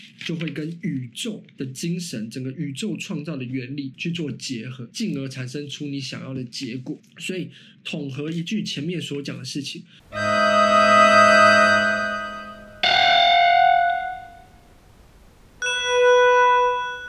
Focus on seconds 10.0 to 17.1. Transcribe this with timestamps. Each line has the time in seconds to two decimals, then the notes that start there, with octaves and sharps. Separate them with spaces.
10.14 G#2 D#5 E5 D#6 F#6 G6
12.84 F5 F#5
15.62 B4 F#6 E7